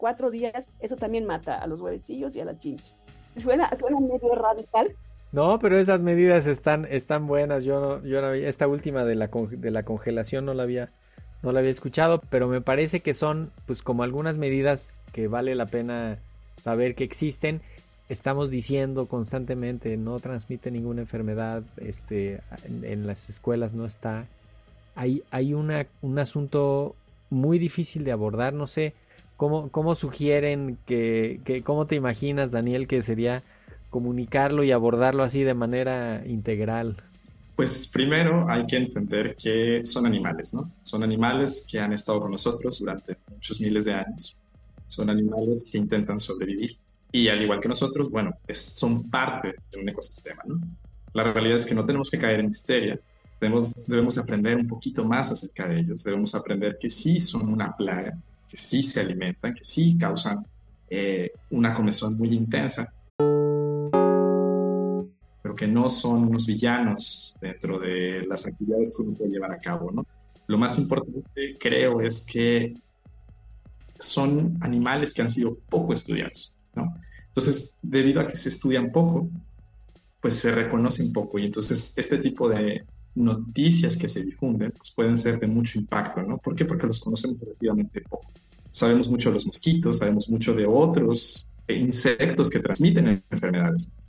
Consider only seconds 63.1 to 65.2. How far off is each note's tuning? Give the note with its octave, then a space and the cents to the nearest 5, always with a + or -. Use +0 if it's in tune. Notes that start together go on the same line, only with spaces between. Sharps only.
D3 +0 A4 +0
F#3 +0 C#4 +0 G#4 +0